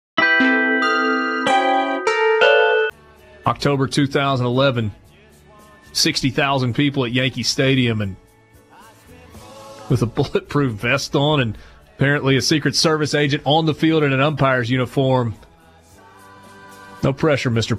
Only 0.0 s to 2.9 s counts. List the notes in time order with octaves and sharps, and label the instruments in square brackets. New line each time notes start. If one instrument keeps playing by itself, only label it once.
[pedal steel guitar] E4 G4 B4 [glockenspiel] G6 B6
[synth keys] C4 A4
[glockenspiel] D#6 [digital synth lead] F6
[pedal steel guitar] C#4 E4 [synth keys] F#4 C5 [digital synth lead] G5
[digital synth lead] A4 [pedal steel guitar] A#4
[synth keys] B4 C#5 D5 [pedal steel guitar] F5 A5 [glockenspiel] F#6 E7 G7